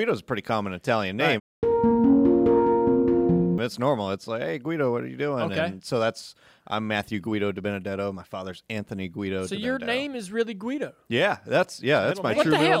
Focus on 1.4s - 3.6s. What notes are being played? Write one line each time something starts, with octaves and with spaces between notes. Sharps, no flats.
A#4
A#3
C#4
F4
A#4
F4
C4
F4
F3